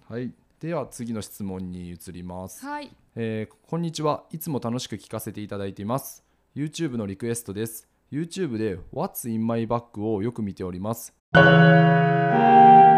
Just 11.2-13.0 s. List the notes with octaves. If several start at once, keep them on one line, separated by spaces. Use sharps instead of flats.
C#3 E3 C#5 F#6
A#3 G4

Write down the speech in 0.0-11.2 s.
はい。では次の質問に移ります。はい。えーこんにちは。いつも楽しく聞かせていただいています。YouTube のリクエストです。YouTube で What's in my bag をよく見ております。